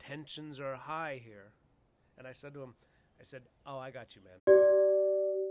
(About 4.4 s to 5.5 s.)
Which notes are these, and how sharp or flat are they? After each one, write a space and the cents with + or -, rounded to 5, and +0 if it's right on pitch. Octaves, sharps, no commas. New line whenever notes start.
G4 -35 D5 +0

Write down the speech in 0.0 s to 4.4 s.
Tensions are high here." And I said to him, "I said, oh, I got you, man.